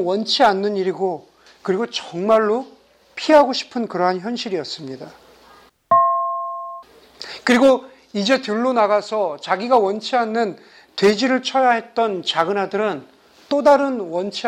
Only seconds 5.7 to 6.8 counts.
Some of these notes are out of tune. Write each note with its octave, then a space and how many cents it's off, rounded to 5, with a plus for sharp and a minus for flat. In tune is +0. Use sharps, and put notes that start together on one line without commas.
F5 -40 C6 +30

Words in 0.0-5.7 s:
원치 않는 일이고 그리고 정말로 피하고 싶은 그러한 현실이었습니다.